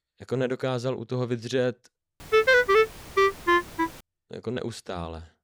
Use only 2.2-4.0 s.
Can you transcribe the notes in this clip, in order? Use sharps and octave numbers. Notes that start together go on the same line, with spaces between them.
A4
C5
B4
G4
A4
G4
F4
E4